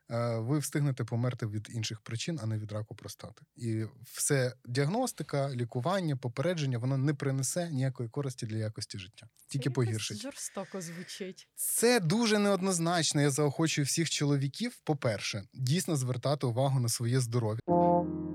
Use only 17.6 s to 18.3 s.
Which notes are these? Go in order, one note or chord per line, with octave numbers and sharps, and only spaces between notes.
F2 D#3 F3 G#3